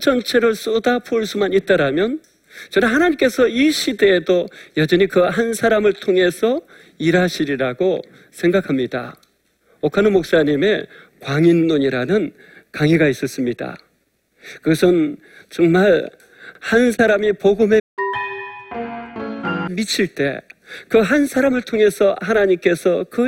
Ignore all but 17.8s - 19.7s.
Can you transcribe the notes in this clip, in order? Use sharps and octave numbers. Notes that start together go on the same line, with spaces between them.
G4 B5 A#6
G#5 B5 A6 D#7 G7
C#2 A#3
A3 C#4
F#2 E3 F#3 F6 F7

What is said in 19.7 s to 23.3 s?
미칠 때그한 사람을 통해서 하나님께서 그